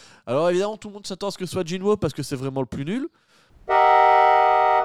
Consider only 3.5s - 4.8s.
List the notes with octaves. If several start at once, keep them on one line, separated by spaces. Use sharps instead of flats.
G4 A#4 D#5 E5 F#5